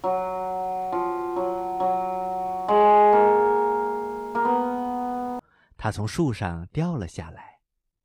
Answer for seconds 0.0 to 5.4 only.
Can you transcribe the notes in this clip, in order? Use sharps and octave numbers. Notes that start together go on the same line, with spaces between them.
F#3
F3
F#3
F#3
G#3
A#3
A#3
B3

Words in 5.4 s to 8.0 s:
他从树上掉了下来，